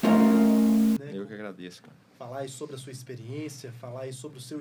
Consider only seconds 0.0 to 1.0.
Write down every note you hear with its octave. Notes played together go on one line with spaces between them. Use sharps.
A3 C#4 F4 A#4 D#5 F5